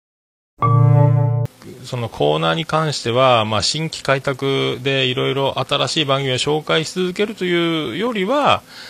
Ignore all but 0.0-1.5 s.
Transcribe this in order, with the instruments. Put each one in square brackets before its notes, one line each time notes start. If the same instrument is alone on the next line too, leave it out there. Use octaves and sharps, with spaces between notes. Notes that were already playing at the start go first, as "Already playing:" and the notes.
[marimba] A#2 [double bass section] D3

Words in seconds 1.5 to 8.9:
そのコーナーに関しては、まあ、新規開拓でいろいろ新しい番組を紹介し続けるというよりは、